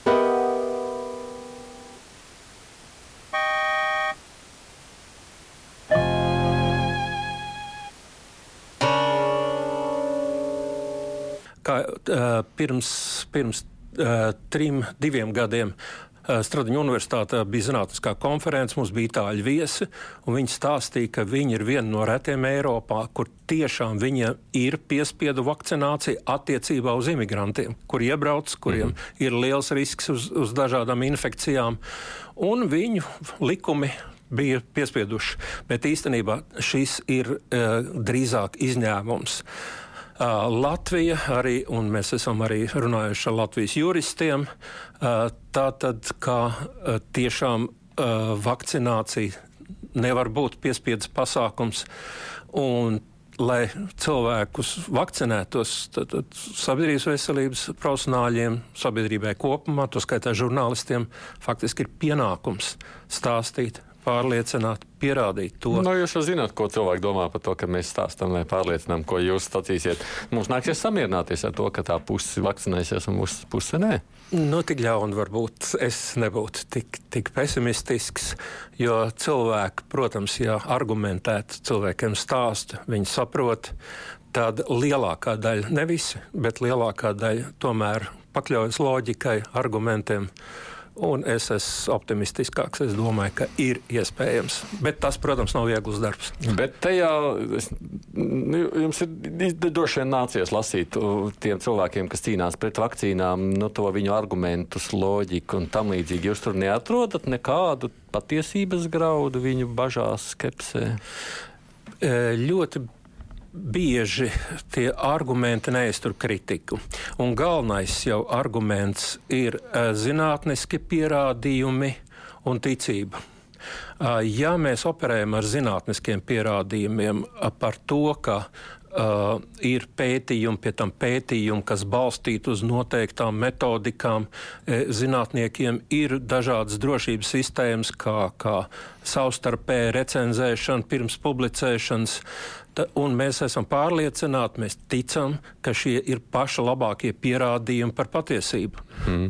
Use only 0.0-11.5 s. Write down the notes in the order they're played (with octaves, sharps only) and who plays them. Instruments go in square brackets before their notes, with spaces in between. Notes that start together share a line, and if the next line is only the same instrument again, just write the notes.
[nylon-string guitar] B3 G4 A#4 D#5 E5 F#5
[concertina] D#5 G5 C#6
[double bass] F1 F3 [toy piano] D#5 C#6 [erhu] G#5
[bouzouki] C#3 C#4 D4 A#4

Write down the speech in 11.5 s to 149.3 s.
Kā, uh, pirms, pirms uh, trim, diviem gadiem Eh, Stradiņu universitātē bija zinātniskā konference, mums bija itāļu viesi, un viņi stāstīja, ka viņi ir viena no retiem Eiropā, kur tiešām viņiem ir piespiedu vakcinācija attiecībā uz imigrantiem, kur iebrauc, kuriem mm -hmm. ir liels risks uz, uz dažādām infekcijām, un viņu likumi bija piespieduši. Bet īstenībā šis ir uh, drīzāk izņēmums. Uh, Latvija arī, un mēs esam arī runājuši ar Latvijas juristiem, tā tad, ka tiešām vakcinācija nevar būt piespiedas pasākums. Lai cilvēkus vakcinētos, tad, tad sabiedrības veselības profesionāļiem, sabiedrībai kopumā, to skaitā žurnālistiem, faktiski ir pienākums stāstīt pārliecināt, pierādīt to. Nu, jūs jau zināt, ko cilvēki domā par to, ka mēs stāstām, lai pārliecinām, ko jūs sacīsiet. Mums nāksies samierināties ar to, ka tā puse vakcinēsies un mūsu puse nē. Nu, tik ļauni varbūt es nebūtu tik, tik pesimistisks, jo cilvēki, protams, ja argumentēt cilvēkiem stāstu, viņi saprot, tad lielākā daļa, ne visi, bet lielākā daļa tomēr pakļaujas loģikai, argumentiem Un es esmu optimistiskāks. Es domāju, ka ir iespējams. Bet tas, protams, nav viegls darbs. Bet tajā es, nu, jums ir droši vien nācies lasīt tiem cilvēkiem, kas cīnās pret vakcīnām, nu, to viņu argumentus, loģiku un tam līdzīgi. Jūs tur neatrodat nekādu patiesības graudu viņu bažās, skepsē? E, ļoti bieži tie argumenti neiztur kritiku. Un galvenais jau arguments ir e, zinātniski pierādījumi un ticība. E, ja mēs operējam ar zinātniskiem pierādījumiem par to, ka Uh, ir pētījumi, pie tam pētījumi, kas balstīti uz noteiktām metodikām. E, zinātniekiem ir dažādas drošības sistēmas, kā, kā savstarpēja recenzēšana pirms publicēšanas. Un mēs esam pārliecināti, mēs ticam, ka šie ir paši labākie pierādījumi par patiesību, mm.